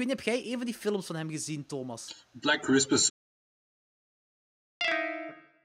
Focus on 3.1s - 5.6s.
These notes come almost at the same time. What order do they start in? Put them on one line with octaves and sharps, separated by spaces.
F5 E5 E4 D#4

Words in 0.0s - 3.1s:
weet niet, heb jij een van die films van hem gezien, Thomas? Black Christmas,